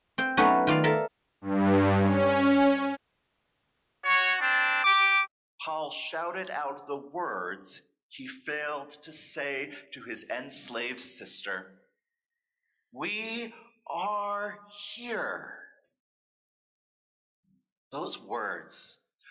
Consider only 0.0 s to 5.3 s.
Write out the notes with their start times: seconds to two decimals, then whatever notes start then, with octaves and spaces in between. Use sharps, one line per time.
0.18 C4 G5
0.37 F#3 A3 B3 C#4 D#4 F#4
0.67 D#3 F4 D5 F5
0.84 A4 A#4 E5 A5
1.41 G2
2.00 C#4
4.05 F#4 C#5
4.41 C4 D4 A5
4.85 G4 D6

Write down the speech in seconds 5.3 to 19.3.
Paul shouted out the words he failed to say to his enslaved sister We are here. Those words,